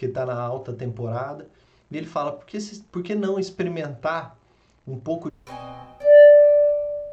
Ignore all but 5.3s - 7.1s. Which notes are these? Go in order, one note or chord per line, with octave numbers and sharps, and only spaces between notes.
B2 C4 D#5 G#5
D4 D5